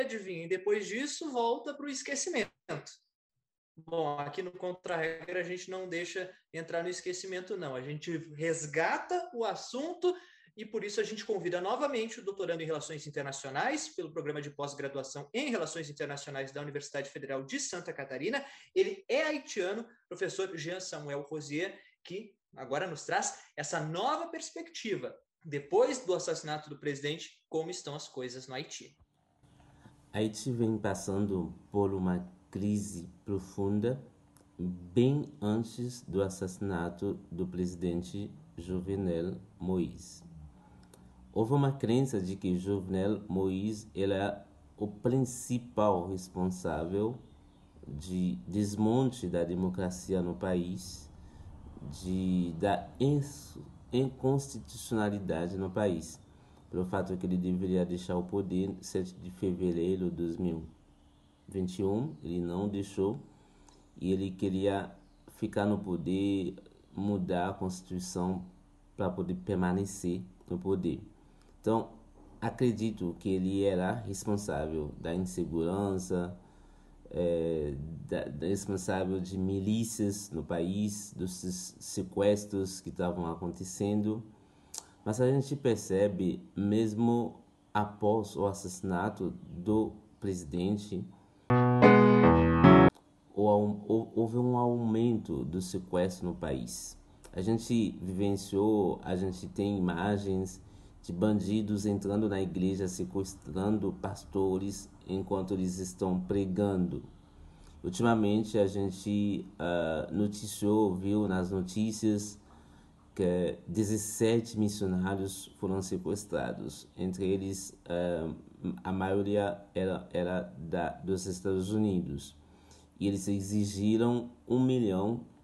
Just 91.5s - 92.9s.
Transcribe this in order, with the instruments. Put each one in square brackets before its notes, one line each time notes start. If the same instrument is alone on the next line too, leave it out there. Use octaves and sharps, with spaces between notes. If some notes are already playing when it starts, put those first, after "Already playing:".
Already playing: [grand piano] B2
G#3 B3
E2
C#3 F#3 C#4 E4